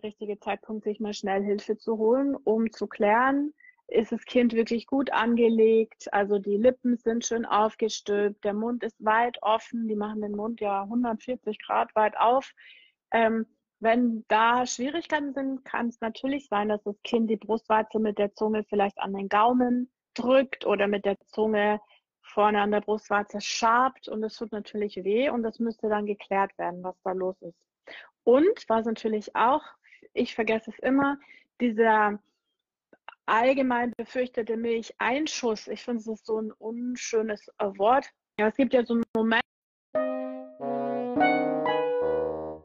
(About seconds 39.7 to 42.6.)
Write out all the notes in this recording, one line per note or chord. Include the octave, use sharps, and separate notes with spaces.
C4 D#5
C#3 B3
D#3 C4 D4 F#5
B4 G#5 B5
D#2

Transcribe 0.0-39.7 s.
richtige Zeitpunkt, sich mal schnell Hilfe zu holen, um zu klären, ist das Kind wirklich gut angelegt. Also die Lippen sind schön aufgestülpt, der Mund ist weit offen, die machen den Mund ja 140 Grad weit auf. Ähm, wenn da Schwierigkeiten sind, kann es natürlich sein, dass das Kind die Brustwarze mit der Zunge vielleicht an den Gaumen drückt oder mit der Zunge vorne an der Brustwarze schabt und es tut natürlich weh und das müsste dann geklärt werden, was da los ist. Und was natürlich auch, ich vergesse es immer, dieser allgemein befürchtete Milcheinschuss. Ich finde, es ist so ein unschönes äh, Wort. Ja, es gibt ja so einen Moment,